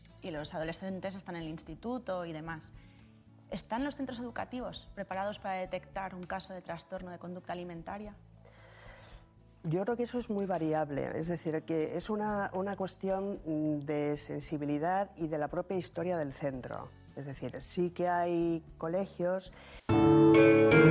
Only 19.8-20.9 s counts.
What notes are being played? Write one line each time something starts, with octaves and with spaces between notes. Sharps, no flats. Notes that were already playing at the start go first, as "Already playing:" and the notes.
A2 D3 A4
A3 C#4
D#3 E3 A3 A#3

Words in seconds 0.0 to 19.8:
y los adolescentes están en el instituto y demás. ¿Están los centros educativos preparados para detectar un caso de trastorno de conducta alimentaria? Yo creo que eso es muy variable, es decir, que es una, una, cuestión de sensibilidad y de la propia historia del centro. Es decir, sí que hay colegios